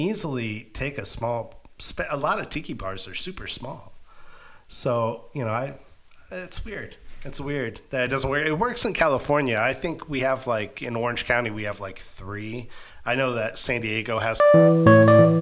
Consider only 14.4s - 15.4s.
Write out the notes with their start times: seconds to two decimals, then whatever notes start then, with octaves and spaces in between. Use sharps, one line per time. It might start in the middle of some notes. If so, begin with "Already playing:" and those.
Already playing: D5
14.54 E3
14.86 A2 C#5
15.08 D5
15.19 E3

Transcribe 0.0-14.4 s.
easily take a small. A lot of tiki bars are super small, so you know I. It's weird. It's weird that it doesn't work. It works in California. I think we have like in Orange County we have like three. I know that San Diego has